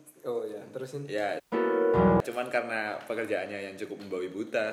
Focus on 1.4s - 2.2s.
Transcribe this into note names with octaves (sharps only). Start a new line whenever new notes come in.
A#3 B3 C#4 E4 F#4 A4
B1 E2 E3 F#3 G3